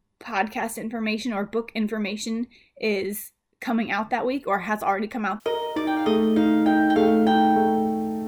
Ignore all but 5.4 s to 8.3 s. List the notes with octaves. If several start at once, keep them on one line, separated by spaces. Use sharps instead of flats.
A#4 D#5
D#4 D5
G5
F5
A3 D#5
D#4 F5
D#4 G5
G5
A3 F5
D#4 G5
A3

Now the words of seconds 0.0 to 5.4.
podcast information or book information is coming out that week or has already come out